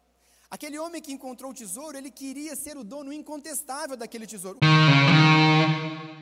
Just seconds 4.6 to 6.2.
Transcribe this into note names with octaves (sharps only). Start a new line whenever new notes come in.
D#3
C#3
E3
D#3